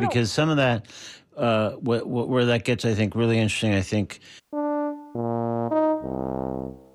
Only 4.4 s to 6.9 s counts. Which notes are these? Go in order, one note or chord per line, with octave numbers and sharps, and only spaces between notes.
D4
A#2
D#4
C2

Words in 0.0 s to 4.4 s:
because some of that, uh, wh- wh- where that gets, I think, really interesting. I think